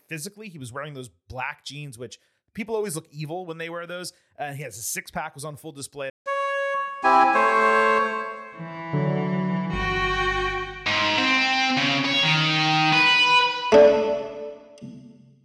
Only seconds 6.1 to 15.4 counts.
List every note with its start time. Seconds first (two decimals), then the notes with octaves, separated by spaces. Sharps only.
6.27 C#5
7.04 C4 E4 G4 G#5
7.34 A3 C5 C#5
8.57 E3
8.93 D3 F#3
9.73 G1 F#4 G5
10.86 G#2
11.18 C4
11.77 C#3
12.05 C#5
12.23 D#3
12.93 B4
13.72 A3 D4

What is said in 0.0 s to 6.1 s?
physically. He was wearing those black jeans, which people always look evil when they wear those. And he has a six pack was on full display.